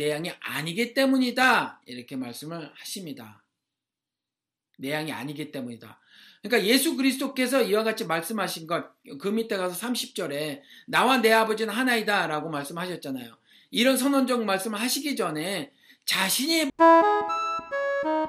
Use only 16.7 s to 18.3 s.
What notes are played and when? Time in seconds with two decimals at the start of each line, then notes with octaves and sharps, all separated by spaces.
16.80 E4
17.02 G#4
17.29 E6
17.72 C#5
18.04 D#4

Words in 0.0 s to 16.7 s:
내 양이 아니기 때문이다. 이렇게 말씀을 하십니다. 내 양이 아니기 때문이다. 그러니까 예수 그리스도께서 이와 같이 말씀하신 것, 그 밑에 가서 30절에 나와 내 아버지는 하나이다 라고 말씀하셨잖아요. 이런 선언적 말씀을 하시기 전에 자신이